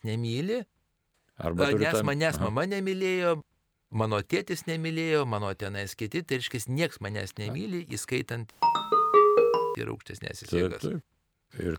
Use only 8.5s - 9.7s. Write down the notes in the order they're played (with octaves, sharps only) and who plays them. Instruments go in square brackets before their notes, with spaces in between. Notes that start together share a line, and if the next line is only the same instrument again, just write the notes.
[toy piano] A#5
E6
A4
G#4
A#4
B5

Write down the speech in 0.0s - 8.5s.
nemyli, Arba Nes tą- manęs Aha. mama nemylėjo, mano tėtis nemylėjo, mano tenais kiti, tai reiškia, nieks manęs nemyli, įskaitant